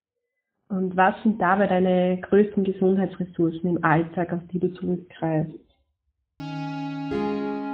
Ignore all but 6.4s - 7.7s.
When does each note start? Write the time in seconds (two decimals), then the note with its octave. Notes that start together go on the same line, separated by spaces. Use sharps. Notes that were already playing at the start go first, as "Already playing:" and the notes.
Already playing: D#3 C#4
7.11 G#3 F4 G#4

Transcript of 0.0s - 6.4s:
Und was sind dabei deine größten Gesundheitsressourcen im Alltag, auf die du zurückgreifst?